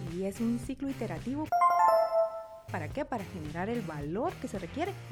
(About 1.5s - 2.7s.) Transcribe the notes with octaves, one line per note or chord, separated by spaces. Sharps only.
F5
C6
F5
A5
E5